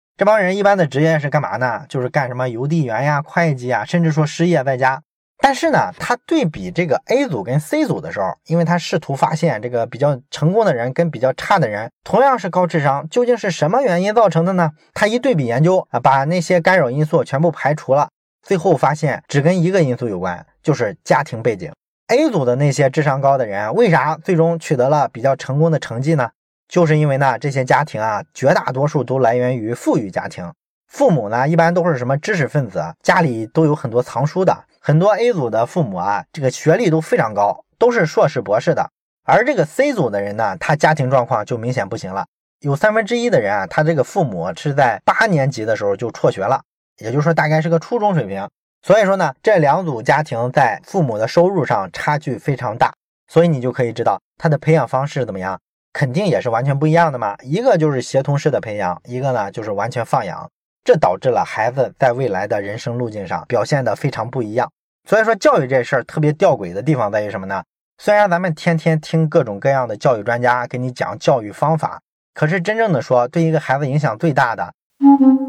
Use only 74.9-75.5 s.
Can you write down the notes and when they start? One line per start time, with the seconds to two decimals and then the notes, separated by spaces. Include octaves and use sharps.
75.02 C#4
75.19 C4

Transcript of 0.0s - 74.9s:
这帮人一般的职业是干嘛呢？就是干什么邮递员呀、会计啊，甚至说失业在家。但是呢，他对比这个 A 组跟 C 组的时候，因为他试图发现这个比较成功的人跟比较差的人同样是高智商，究竟是什么原因造成的呢？他一对比研究啊，把那些干扰因素全部排除了，最后发现只跟一个因素有关，就是家庭背景。A 组的那些智商高的人，为啥最终取得了比较成功的成绩呢？就是因为呢，这些家庭啊，绝大多数都来源于富裕家庭，父母呢一般都是什么知识分子，家里都有很多藏书的。很多 A 组的父母啊，这个学历都非常高，都是硕士博士的。而这个 C 组的人呢，他家庭状况就明显不行了，有三分之一的人啊，他这个父母是在八年级的时候就辍学了，也就是说大概是个初中水平。所以说呢，这两组家庭在父母的收入上差距非常大，所以你就可以知道他的培养方式怎么样。肯定也是完全不一样的嘛，一个就是协同式的培养，一个呢就是完全放养，这导致了孩子在未来的人生路径上表现的非常不一样。所以说教育这事儿特别吊诡的地方在于什么呢？虽然咱们天天听各种各样的教育专家给你讲教育方法，可是真正的说对一个孩子影响最大的，